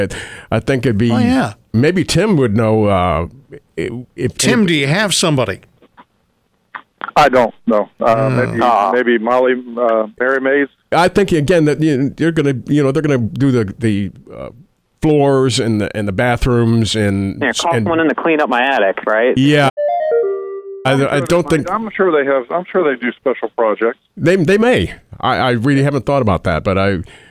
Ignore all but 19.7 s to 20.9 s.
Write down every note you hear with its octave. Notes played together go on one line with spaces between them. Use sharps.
D5
F5
D#5
A#4
G4